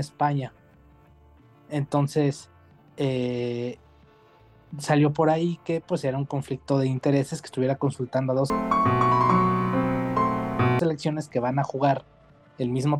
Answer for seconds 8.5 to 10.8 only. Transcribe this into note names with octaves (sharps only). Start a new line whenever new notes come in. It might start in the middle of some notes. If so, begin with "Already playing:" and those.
Already playing: F#3 A3 C4 C6
C#6
B2
C#6
B5
C6
F#3 C#6
C4
A3 C6
B2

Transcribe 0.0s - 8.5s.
España. Entonces, eh, salió por ahí que pues era un conflicto de intereses que estuviera consultando a dos